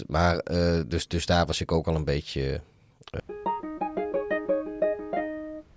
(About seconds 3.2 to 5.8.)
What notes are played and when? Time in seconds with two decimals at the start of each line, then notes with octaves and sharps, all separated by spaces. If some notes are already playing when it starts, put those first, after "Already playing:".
3.29 G#4
3.46 G#4 A#5
3.63 D#4
3.81 D#4 G#5
3.97 G#4 F5
4.14 G#4 C#5
4.31 D#4 D#5
4.48 D#4 C#5
4.66 G#4
4.82 G#4 D#5
4.99 D#4
5.13 F5
5.16 D#4 D#5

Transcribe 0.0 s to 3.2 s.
Maar dus, dus daar was ik ook al een beetje